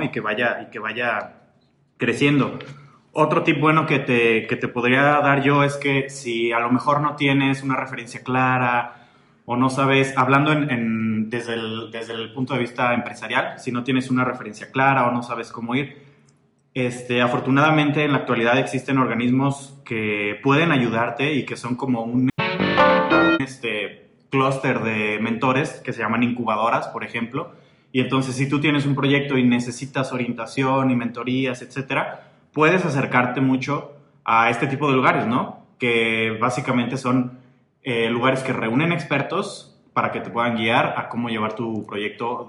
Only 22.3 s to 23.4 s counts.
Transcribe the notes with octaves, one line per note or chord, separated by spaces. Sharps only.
F#3 A3
G1 F#3 D5
C4 D4
A3
F2 C3 D#3 E4 D#5 F6